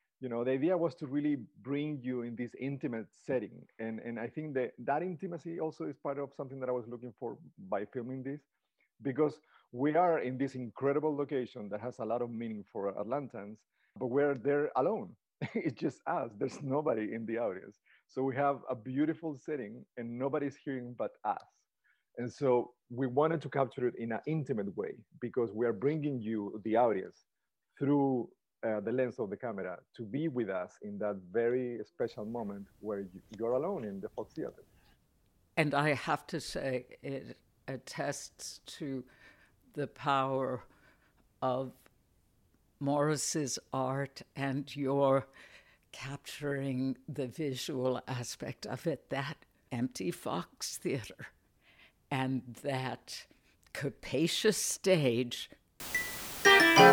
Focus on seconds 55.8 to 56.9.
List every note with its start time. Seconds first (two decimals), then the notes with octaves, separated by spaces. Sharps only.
55.95 B6
56.45 A#3 G4 A#6
56.60 E4 A6
56.76 C#3 F3 A3 G#4 G5 B5